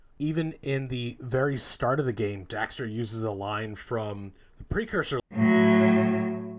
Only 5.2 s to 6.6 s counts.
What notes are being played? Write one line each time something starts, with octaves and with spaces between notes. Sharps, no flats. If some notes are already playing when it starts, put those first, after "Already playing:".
A2 F#3